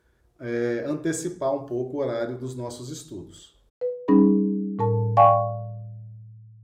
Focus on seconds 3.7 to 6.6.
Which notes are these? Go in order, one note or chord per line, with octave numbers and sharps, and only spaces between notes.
B4
G3 C#4 D#4 G#4 B5
A2 A#4 A5
D5 F5 G5 G#5 C#6